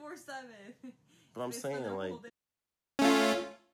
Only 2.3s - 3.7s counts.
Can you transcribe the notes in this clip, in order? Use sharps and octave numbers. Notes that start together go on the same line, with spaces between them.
A3 C#4 F4